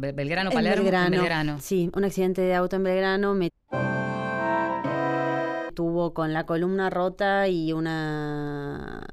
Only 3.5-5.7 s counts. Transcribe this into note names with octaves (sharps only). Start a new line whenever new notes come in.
F#1 C2 A3 D4 C5 D5 G5
E4 A#5
C#3 B3 C#4 E4 C5 D5 D#5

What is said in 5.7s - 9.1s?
tuvo con la columna rota y una